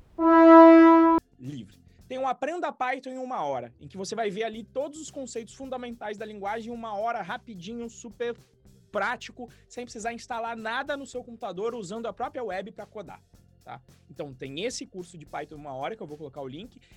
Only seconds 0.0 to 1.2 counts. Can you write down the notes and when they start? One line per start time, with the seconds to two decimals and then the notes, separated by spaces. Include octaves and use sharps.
0.21 E4